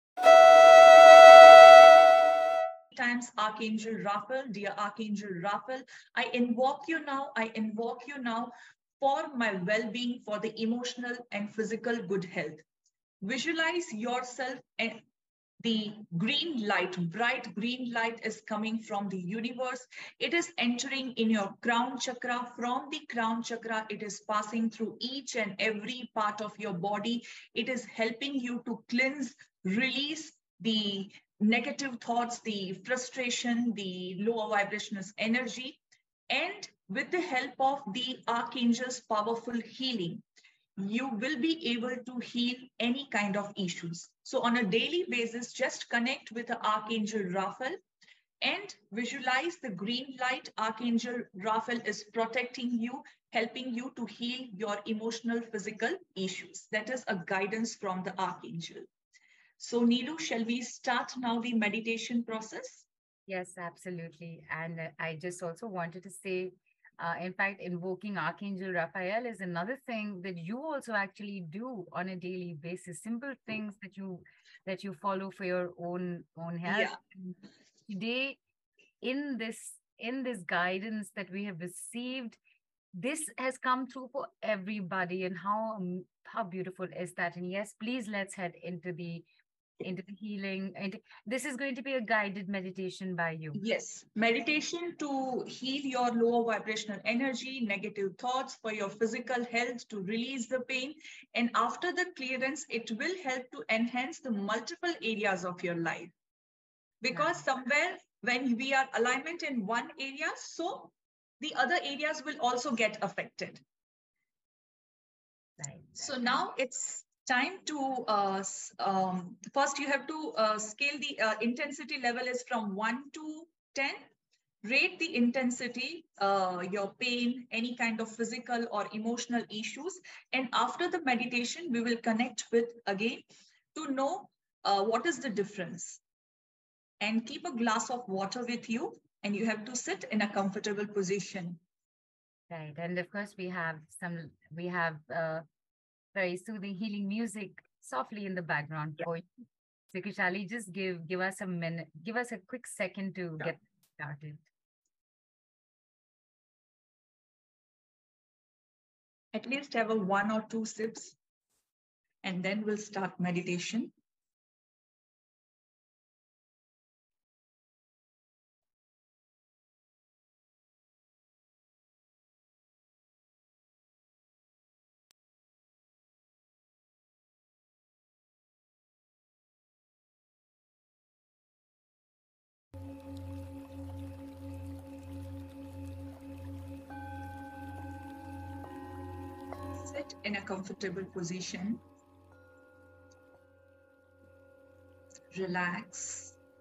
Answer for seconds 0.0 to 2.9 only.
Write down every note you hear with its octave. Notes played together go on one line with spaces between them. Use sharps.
E5 F#5